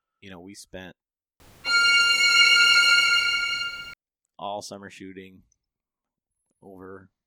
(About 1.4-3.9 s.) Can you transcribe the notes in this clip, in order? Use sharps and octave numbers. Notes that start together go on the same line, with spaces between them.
F6 C#7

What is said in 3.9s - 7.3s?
all summer shooting over,